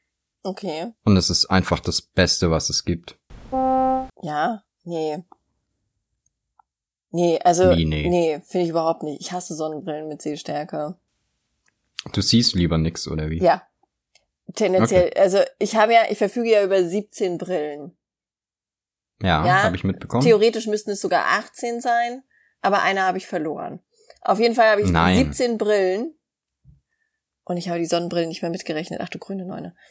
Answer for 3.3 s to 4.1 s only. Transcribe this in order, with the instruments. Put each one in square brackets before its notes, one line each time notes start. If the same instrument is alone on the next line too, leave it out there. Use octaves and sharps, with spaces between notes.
[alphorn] C4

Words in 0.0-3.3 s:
Okay. Und es ist einfach das Beste, was es gibt.